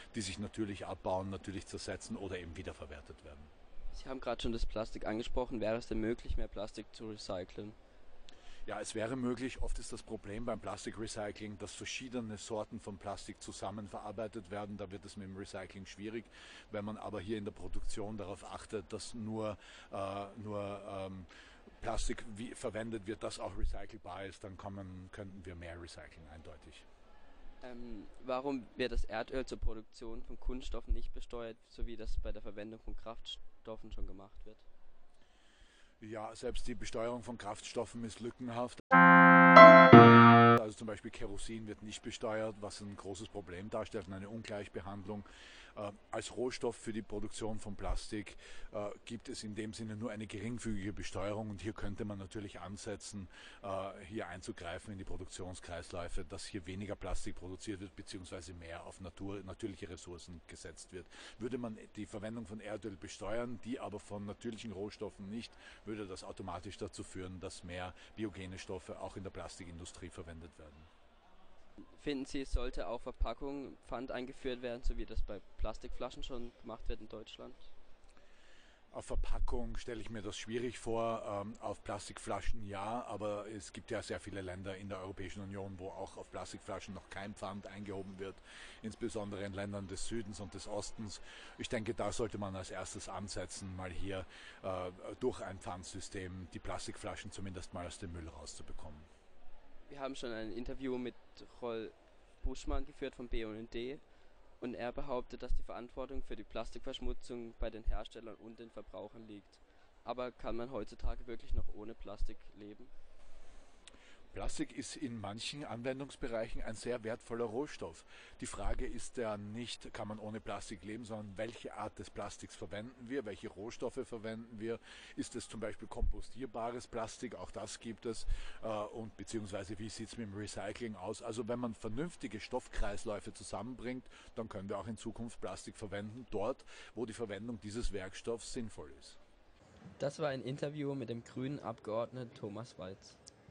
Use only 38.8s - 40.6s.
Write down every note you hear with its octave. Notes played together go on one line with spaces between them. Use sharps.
F3 C4 C5
E5 C6
A#2 A#3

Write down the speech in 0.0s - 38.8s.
die sich natürlich abbauen, natürlich zersetzen oder eben wiederverwertet werden. Sie haben gerade schon das Plastik angesprochen. Wäre es denn möglich, mehr Plastik zu recyceln? Ja, es wäre möglich. Oft ist das Problem beim Plastikrecycling, dass verschiedene Sorten von Plastik zusammenverarbeitet werden. Da wird es mit dem Recycling schwierig. Wenn man aber hier in der Produktion darauf achtet, dass nur, äh, nur ähm, Plastik wie, verwendet wird, das auch recycelbar ist, dann man, könnten wir mehr recyceln, eindeutig. Ähm, warum wird das Erdöl zur Produktion von Kunststoffen nicht besteuert, so wie das bei der Verwendung von Kraftstoffen schon gemacht wird? Ja, selbst die Besteuerung von Kraftstoffen ist lückenhaft.